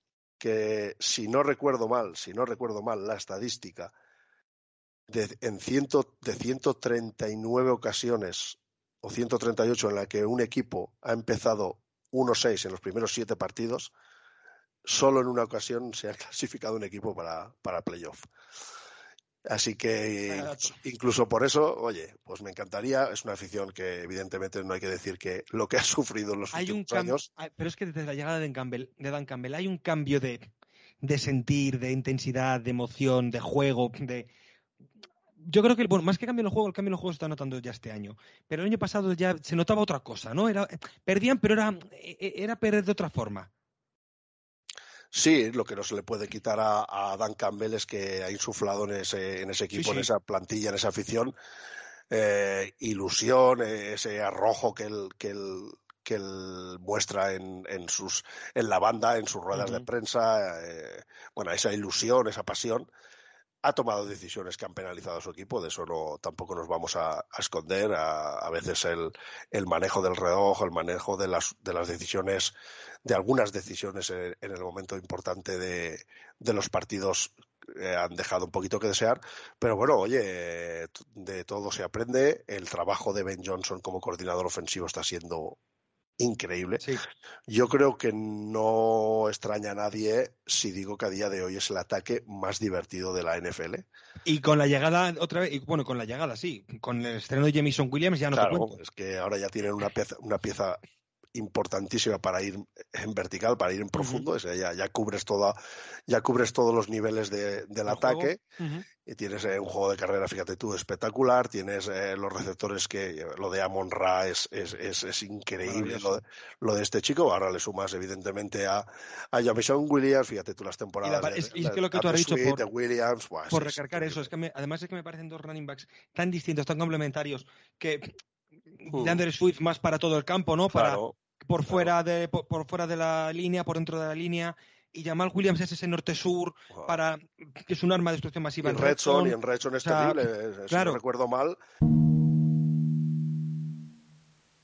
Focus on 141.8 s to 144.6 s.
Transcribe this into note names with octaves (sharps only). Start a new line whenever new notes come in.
D#3 A#3